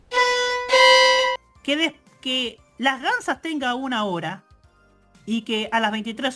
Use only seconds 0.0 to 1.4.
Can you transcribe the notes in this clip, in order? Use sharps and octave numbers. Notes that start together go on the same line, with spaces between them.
B4
C5 B5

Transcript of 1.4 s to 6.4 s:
que, que las gansas tenga una hora y que a las 23